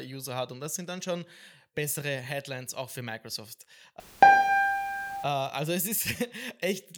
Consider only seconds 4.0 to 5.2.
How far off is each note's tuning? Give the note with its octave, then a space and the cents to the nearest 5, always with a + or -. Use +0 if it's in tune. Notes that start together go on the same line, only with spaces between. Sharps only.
G5 +15